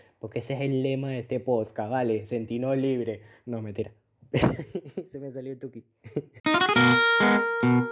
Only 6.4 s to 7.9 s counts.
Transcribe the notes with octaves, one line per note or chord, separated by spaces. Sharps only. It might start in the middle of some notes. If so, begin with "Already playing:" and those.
D#4
F4
F#4
G#4
B2 A#4
G#3 B3
B2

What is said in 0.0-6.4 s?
Porque ese es el lema de este podcast, ¿vale? Sentirnos libre. No, mentira. Se me salió el tuki.